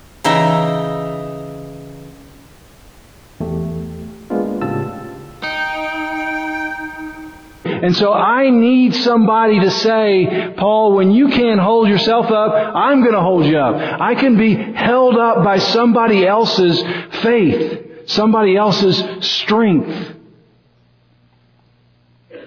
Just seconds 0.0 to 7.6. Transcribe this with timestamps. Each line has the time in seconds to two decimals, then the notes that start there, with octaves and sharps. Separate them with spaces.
0.24 C#3 E3 D#4 E5 G5 A#5
3.40 E2 A3 G4
4.30 G#3 A#3 B3 D4 F4
4.61 A2 C#3 F4 G4 A5 E6
5.43 D#4 G5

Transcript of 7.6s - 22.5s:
And so I need somebody to say, Paul, when you can't hold yourself up, I'm going to hold you up. I can be held up by somebody else's faith, somebody else's strength.